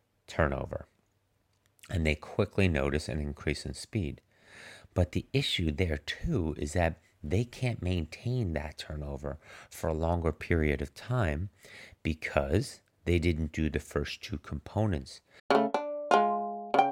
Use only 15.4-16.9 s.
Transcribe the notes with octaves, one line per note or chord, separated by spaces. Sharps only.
C#3 A3
D4
G#3 F4
C#3 G5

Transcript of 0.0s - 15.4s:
turnover and they quickly notice an increase in speed. But the issue there too is that they can't maintain that turnover for a longer period of time because they didn't do the first two components.